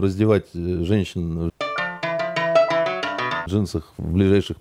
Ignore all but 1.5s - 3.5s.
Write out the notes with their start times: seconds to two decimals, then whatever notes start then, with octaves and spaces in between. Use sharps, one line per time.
1.61 D5
1.78 F3
2.03 E3
2.19 F3
2.36 E3
2.55 E5
2.70 E3
2.86 F#3
3.03 G2
3.18 B2
3.31 E2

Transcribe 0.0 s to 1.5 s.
раздевать э, женщин в